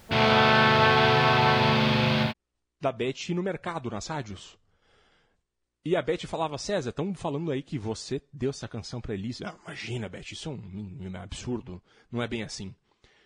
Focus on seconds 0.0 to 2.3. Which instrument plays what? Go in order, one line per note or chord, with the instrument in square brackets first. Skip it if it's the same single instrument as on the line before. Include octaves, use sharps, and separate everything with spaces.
[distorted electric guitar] D2 B2 [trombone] A3